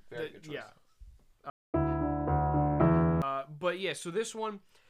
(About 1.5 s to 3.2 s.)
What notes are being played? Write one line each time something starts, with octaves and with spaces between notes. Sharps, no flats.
D2 E4
D3
D2
D3
E2 E4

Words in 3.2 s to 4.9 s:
Uh, but yeah, so this one,